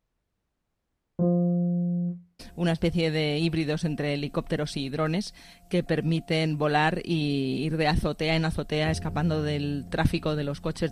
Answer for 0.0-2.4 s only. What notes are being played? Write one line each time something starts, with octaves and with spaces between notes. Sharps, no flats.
F3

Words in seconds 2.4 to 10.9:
una especie de híbridos entre helicópteros y drones que permiten volar y ir de azotea en azotea escapando del tráfico de los coches